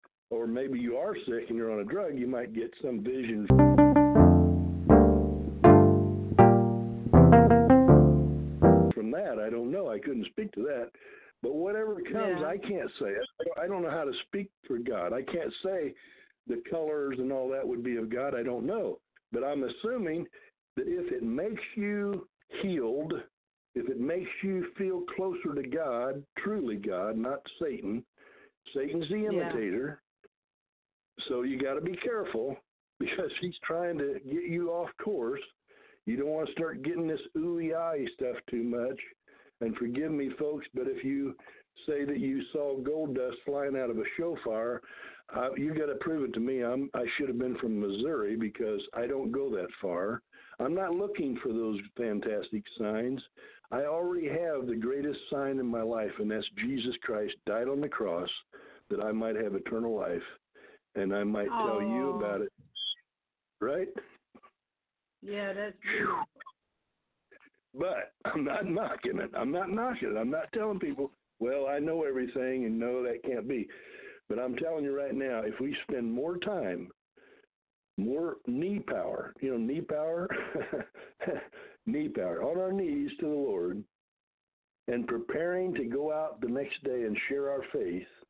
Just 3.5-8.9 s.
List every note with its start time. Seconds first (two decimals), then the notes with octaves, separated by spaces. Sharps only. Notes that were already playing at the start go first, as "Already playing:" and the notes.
Already playing: C2 C3 G3
3.59 D4
3.78 D4
3.96 D4
4.15 F2 D3 A3
4.90 D2 D3 G3 A#3
5.64 G2 D3 A3 F4
6.39 A#2 G3 A#3 G4
7.13 E2 C3 E3
7.32 A#3
7.50 A#3
7.70 C4
7.88 D2 D3 F3
8.62 F2 E3 G3 A#3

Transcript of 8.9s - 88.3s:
from that. I don't know. I couldn't speak to that. But whatever comes, Yeah. I can't say it. I don't- know how to speak for God. I can't say the colors and all that would be of God. I don't know. But I'm assuming that if it makes you healed, if it makes you feel closer to God, truly God, not Satan, Satan's the Yeah. imitator. So you got to be careful because he's trying to get you off course. You don't want to start getting this ooey stuff too much. And forgive me, folks, but if you say that you saw gold dust flying out of a shofar, uh, you got to prove it to me. I'm I should have been from Missouri because I don't go that far. I'm not looking for those fantastic signs. I already have the greatest sign in my life, and that's Jesus Christ died on the cross that I might have eternal life, and I might Aww. tell you about it. Right? Yeah, that's beautiful. But I'm not knocking it. I'm not knocking it. I'm not telling people, well, I know everything and no, that can't be. But I'm telling you right now, if we spend more time, more knee power, you know, knee power, knee power, on our knees to the Lord, and preparing to go out the next day and share our faith,